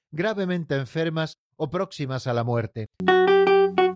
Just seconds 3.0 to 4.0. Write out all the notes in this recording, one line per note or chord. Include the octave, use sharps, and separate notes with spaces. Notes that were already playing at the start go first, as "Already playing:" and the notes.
Already playing: F#2 F#3
F#4
G4
G4
F#4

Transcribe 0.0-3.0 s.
gravemente enfermas o próximas a la muerte.